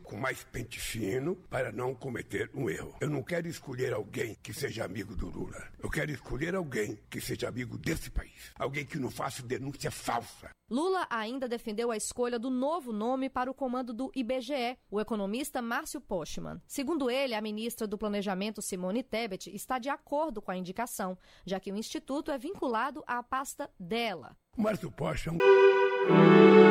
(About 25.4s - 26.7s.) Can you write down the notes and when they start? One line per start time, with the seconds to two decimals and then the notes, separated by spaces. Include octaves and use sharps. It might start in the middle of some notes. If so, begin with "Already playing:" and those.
Already playing: G4 B4
26.06 E3 G3 D4 F#4 A4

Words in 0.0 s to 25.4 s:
com mais pente fino, para não cometer um erro. Eu não quero escolher alguém que seja amigo do Lula. Eu quero escolher alguém que seja amigo desse país. Alguém que não faça denúncia falsa. Lula ainda defendeu a escolha do novo nome para o comando do IBGE, o economista Márcio Postman. Segundo ele, a ministra do Planejamento, Simone Tebet, está de acordo com a indicação, já que o instituto é vinculado à pasta dela. O Márcio Pocha é um